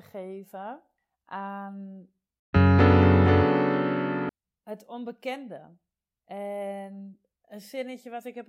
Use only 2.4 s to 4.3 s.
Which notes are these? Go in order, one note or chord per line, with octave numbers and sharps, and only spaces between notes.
F#2 C#3
F#3 B3 D4 A4
C#3
F#3 B3 D4 A4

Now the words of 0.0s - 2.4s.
geven aan